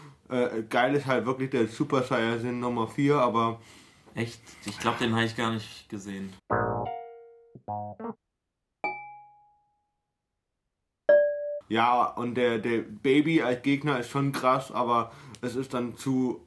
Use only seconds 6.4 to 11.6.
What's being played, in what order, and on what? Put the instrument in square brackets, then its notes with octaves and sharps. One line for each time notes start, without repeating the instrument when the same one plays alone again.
[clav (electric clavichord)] A#1 G#2 G#3 A3 B3
A#4 F5 F#5
G#2
A3 A#3
[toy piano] G#5
D5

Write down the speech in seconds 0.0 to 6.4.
Äh, geil ist halt wirklich der Super Saiyan Nummer 4, aber Echt? Ich glaube, den habe ich gar nicht gesehen.